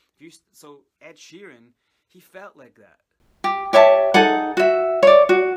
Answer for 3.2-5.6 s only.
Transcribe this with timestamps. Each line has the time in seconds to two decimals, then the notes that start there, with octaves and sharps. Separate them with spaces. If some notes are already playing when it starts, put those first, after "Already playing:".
3.44 G4
3.73 G4 C#5 E5 A5
4.14 D#4 G#4 A4 F#5
4.57 F#4 E5
5.03 C#5 D5
5.29 F#4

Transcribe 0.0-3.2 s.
If you so Ed Sheeran, he felt like that.